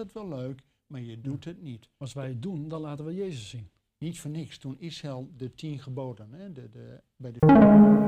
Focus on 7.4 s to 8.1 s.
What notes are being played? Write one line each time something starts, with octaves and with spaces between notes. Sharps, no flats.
D#3
C#4
A3
G#3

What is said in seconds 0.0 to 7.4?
het wel leuk, maar je doet het niet. Als wij het doen, dan laten we Jezus zien. Niet voor niks, toen Israël de tien geboden hè, de, de, bij de